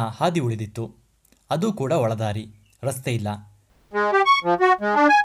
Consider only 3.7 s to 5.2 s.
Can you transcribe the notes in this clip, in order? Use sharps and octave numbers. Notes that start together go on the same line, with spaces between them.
G#3
G4
C#6
F3
F#4
G#3
D4
G#5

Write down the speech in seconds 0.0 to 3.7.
ಹಾದಿ ಉಳಿದಿತ್ತು. ಅದು ಕೂಡ ಒಳದಾರಿ, ರಸ್ತೆ ಇಲ್ಲ.